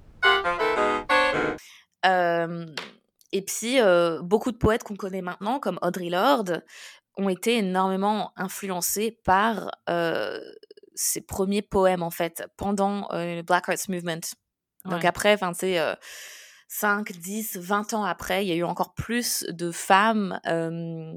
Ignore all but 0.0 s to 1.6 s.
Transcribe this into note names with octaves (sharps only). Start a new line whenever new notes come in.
A#2 F4 G4 F#5
F3
A#2 D#3 A4 B4 E5
B2 G#3 D#4
B3 D4 C5 C#5
F2 G#2 B2 D3 D#3 A#3